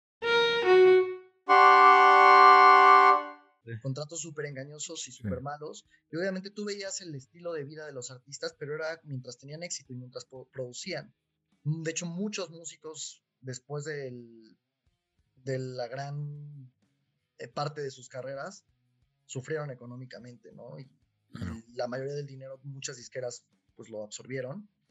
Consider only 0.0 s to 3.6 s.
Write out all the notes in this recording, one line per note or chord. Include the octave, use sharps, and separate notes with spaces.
A#4
F#4
D4 G4 F#5 C6 C#6